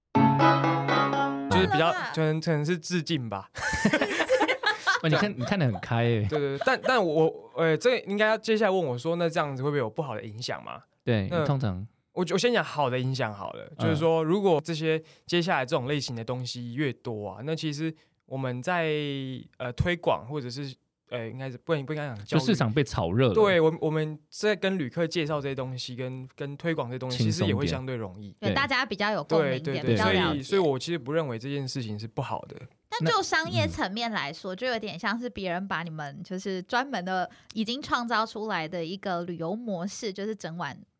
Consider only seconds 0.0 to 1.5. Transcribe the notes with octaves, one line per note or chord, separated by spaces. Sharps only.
C#3 A3
C#4 E4 B4 D#5
E3
G#3 C#4 F#4 B4
C#4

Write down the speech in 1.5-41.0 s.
就是比较可能可能是致敬吧。你看你看得很开诶。对对对，但但我呃，这应该要接下来问我说，那这样子会不会有不好的影响吗？对，通常我我先讲好的影响好了，就是说如果这些接下来这种类型的东西越多啊，那其实我们在呃推广或者是。呃，应该是不不应该讲，就市场被炒热了。对我，我们在跟旅客介绍这些东西，跟跟推广这些东西，其实也会相对容易，对大家比较有共鸣点，比较所以，所以我其实不认为这件事情是不好的。但就商业层面来说，就有点像是别人把你们就是专门的已经创造出来的一个旅游模式，就是整晚。